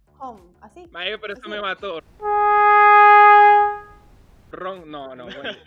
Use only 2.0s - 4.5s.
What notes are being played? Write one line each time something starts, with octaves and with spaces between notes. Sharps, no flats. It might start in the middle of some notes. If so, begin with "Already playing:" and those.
G#4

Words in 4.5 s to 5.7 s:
Ron, no, no. Bueno,